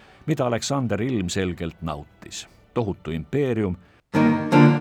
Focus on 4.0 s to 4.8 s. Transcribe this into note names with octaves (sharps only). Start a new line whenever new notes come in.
G2 D#3 A#3 D#4
D3 F3 A#3 D4